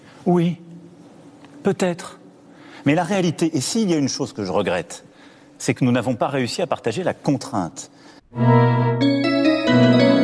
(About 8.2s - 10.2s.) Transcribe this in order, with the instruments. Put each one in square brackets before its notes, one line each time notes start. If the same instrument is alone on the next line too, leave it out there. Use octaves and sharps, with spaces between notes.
[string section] B2 A#3 E4 A#4
[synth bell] C#4 C#5
E4 E5
D#4 D#5
[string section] B2 F#3 A#3 E4 [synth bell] B3 B4
[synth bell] B3 B4
D#5
C#4 C#5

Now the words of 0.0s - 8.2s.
Oui. Peut-être. Mais la réalité, et s'il y a une chose que je regrette, c'est que nous n'avons pas réussi à partager la contrainte,